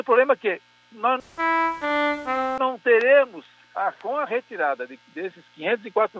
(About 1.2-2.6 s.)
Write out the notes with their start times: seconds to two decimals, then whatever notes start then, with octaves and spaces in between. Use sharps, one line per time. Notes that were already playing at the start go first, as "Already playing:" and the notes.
1.38 E4
1.83 D4
2.27 C4